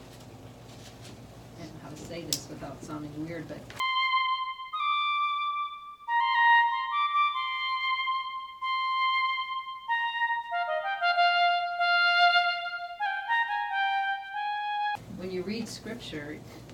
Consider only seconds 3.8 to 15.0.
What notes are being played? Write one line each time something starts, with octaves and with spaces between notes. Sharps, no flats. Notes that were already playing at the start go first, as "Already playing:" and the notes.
Already playing: C6
D#6
D6
A#5
C6
A#5
C6
D6
D6
C6
C6
A#5
F5
D#5
G5
F5
F5
F5
G#5
G5
A#5
G#5
G5
G#5